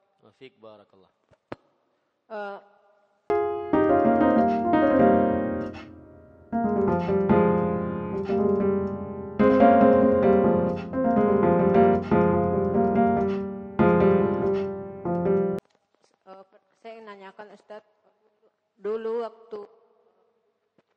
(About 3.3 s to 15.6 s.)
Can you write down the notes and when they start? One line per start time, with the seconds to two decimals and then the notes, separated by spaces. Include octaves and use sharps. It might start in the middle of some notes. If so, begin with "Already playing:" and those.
Already playing: F4 G#4
3.73 D#4 G4
3.89 C#4 F4
4.05 A#3 C#4
4.20 C4 D#4
4.36 G3 A#3
4.65 F4
4.73 D#4
4.82 C#4
4.90 C4
4.99 G3 A#3
6.52 A#3
6.64 G#3
6.76 G3
6.88 F3
7.08 G3
7.29 F3 G#3
8.13 G3
8.29 G3 A#3
8.38 G#3
8.45 G3
8.60 G3
9.39 G#3 C4
9.50 C4
9.60 A#3 C#4
9.81 G#3 C4
10.02 G#3 C4
10.23 G3 A#3
10.44 F3 G#3
10.93 C4
11.04 A#3
11.16 G#3
11.28 G3
11.43 F3
11.59 G3
11.74 G3 A#3
12.11 F3 G#3
12.33 F3
12.53 G3
12.74 G3 A#3
12.95 G3 A#3
13.17 G3
13.79 F3 G#3
14.00 G3
14.21 F3
14.42 G3
15.05 F3
15.25 G3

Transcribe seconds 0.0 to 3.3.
Wafik barakallah. Uh,